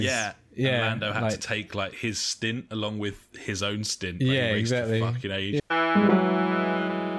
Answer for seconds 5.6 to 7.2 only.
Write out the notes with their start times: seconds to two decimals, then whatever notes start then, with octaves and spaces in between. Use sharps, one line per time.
5.69 E3
5.95 G#3
6.02 G3
6.09 E3 F#3
6.49 G#3
6.90 E3